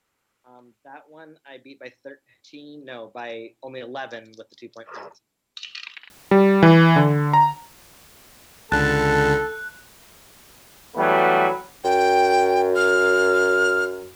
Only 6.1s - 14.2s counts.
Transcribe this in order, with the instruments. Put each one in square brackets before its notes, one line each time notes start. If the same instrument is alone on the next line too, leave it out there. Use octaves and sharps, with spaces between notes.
[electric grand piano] G3
E3
D3
A#5
[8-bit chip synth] C#2 D3 [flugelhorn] A4 [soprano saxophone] A5 [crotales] F#6
[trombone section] E3 F#3 G3 A3 B3
[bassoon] F#2 [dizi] G5
[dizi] F6